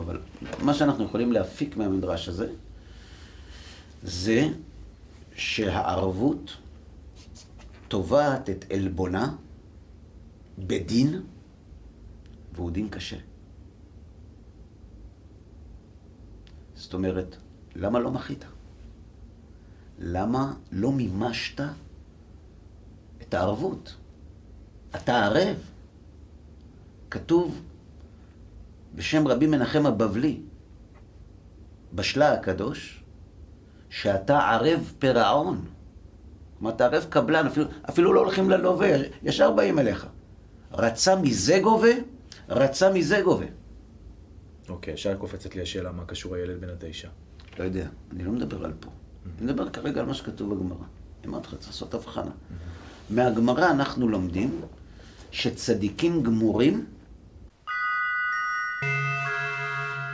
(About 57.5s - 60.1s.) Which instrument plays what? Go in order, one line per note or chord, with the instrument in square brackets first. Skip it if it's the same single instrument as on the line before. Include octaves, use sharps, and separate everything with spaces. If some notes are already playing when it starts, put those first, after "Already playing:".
[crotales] D#6 F#6 B6
[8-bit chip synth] A#6
[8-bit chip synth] C#3 [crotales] C7 E7
[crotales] C#6 F6 G#6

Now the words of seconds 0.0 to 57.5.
אבל מה שאנחנו יכולים להפיק מהמדרש הזה, זה שהערבות תובעת את עלבונה בדין והוא דין קשה. אומרת, למה לא מחית? למה לא מימשת את הערבות? אתה ערב. כתוב בשם רבי מנחם הבבלי, בשלה הקדוש, שאתה ערב פירעון. כלומר, אתה ערב קבלן, אפילו, אפילו לא הולכים ללווה, ישר באים אליך. רצה מזה גובה, רצה מזה גובה. אוקיי, ישר קופצת לי השאלה מה קשור הילד בן התשע. לא יודע, אני לא מדבר על פה. אני מדבר כרגע על מה שכתוב בגמרא. אמרתי לך, צריך לעשות הבחנה. מהגמרא אנחנו לומדים שצדיקים גמורים